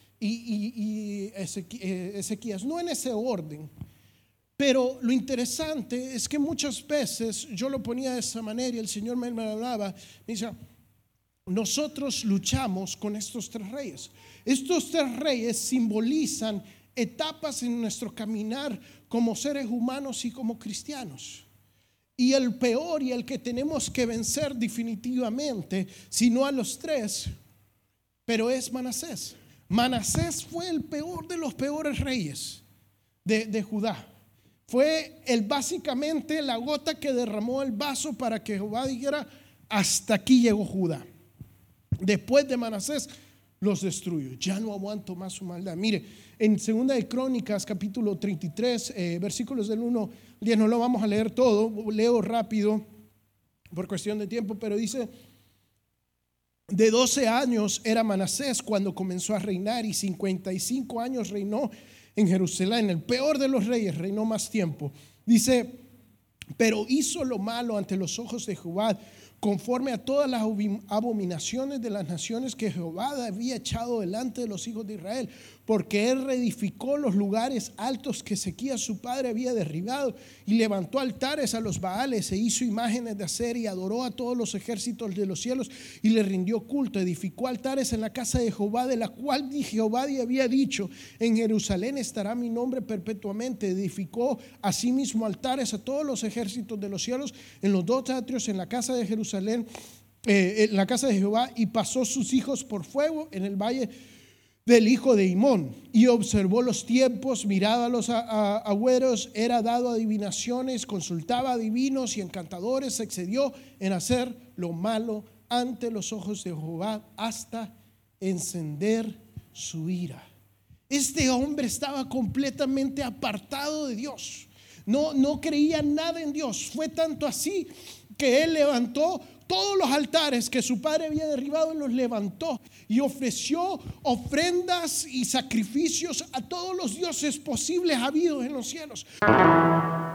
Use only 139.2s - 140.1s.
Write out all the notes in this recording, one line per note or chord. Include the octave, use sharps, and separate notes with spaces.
G#3
A2
C3
F#3
E3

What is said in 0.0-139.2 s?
y, eh, Ezequías, no en ese orden. Pero lo interesante es que muchas veces yo lo ponía de esa manera y el Señor me, hablaba, me dice, nosotros luchamos con estos tres reyes. Estos tres reyes simbolizan etapas en nuestro caminar como seres humanos y como cristianos. Y el peor y el que tenemos que vencer definitivamente, si no a los tres, pero es Manasés. Manasés fue el peor de los peores reyes de, de Judá. Fue el básicamente la gota que derramó el vaso para que Jehová dijera, hasta aquí llegó Judá. Después de Manasés los destruyo. Ya no aguanto más su maldad. Mire, en Segunda de Crónicas, capítulo 33, eh, versículos del 1 10, no lo vamos a leer todo, leo rápido por cuestión de tiempo, pero dice, de 12 años era Manasés cuando comenzó a reinar y 55 años reinó en Jerusalén, el peor de los reyes, reinó más tiempo. Dice, pero hizo lo malo ante los ojos de Jehová conforme a todas las abominaciones de las naciones que Jehová había echado delante de los hijos de Israel, porque él reedificó los lugares altos que Ezequías su padre había derribado y levantó altares a los Baales e hizo imágenes de hacer y adoró a todos los ejércitos de los cielos y le rindió culto, edificó altares en la casa de Jehová, de la cual Jehová había dicho, en Jerusalén estará mi nombre perpetuamente, edificó asimismo altares a todos los ejércitos de los cielos en los dos atrios en la casa de Jerusalén Jerusalén, eh, en la casa de Jehová, y pasó sus hijos por fuego en el valle del hijo de Imón, y observó los tiempos, miraba a los agüeros, era dado adivinaciones, consultaba a divinos y encantadores, se excedió en hacer lo malo ante los ojos de Jehová hasta encender su ira. Este hombre estaba completamente apartado de Dios. No, no creía nada en Dios. Fue tanto así que él levantó todos los altares que su padre había derribado, los levantó y ofreció ofrendas y sacrificios a todos los dioses posibles habidos en los cielos,